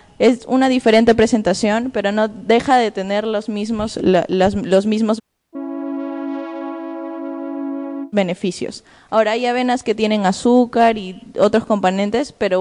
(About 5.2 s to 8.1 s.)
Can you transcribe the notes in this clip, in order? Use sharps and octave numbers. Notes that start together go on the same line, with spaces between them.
C#4 E4